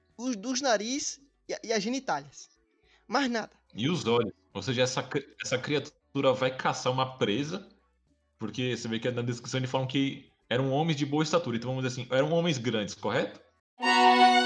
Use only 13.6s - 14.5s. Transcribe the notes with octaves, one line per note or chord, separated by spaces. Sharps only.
B3 F#4 A#5
F#5